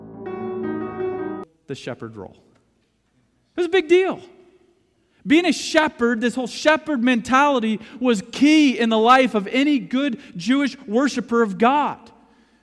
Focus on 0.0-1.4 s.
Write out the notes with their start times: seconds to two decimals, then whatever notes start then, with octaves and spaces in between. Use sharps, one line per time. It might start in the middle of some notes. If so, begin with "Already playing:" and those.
Already playing: A1
0.14 G3
0.26 F#4
0.38 A2
0.63 A1 D#4
0.81 F#4
0.87 A1
1.00 F#4
1.12 G3
1.18 D#4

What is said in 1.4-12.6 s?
the shepherd role. It was a big deal. Being a shepherd, this whole shepherd mentality was key in the life of any good Jewish worshiper of God.